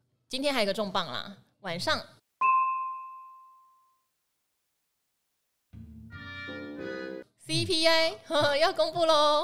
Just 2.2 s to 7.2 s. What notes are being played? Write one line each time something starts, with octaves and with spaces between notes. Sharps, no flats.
C6 D#7 E7
D#2 A2
F#2 B2 A#4 D5
D2
C2 F3 F#3 B3 G#4 B4